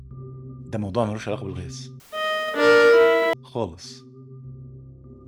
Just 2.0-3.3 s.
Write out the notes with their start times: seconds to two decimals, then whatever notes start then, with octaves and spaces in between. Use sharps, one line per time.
2.14 D#5
2.56 D4 A#4
2.92 E4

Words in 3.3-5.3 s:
خالص.